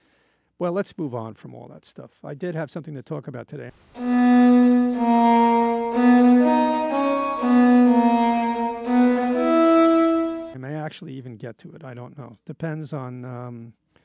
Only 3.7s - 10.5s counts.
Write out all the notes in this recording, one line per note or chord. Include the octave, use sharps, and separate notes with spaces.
B3
A#3
B3
D#4
C#4
B3
A#3
B3
E4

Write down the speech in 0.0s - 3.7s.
well, let's move on from all that stuff. I did have something to talk about today.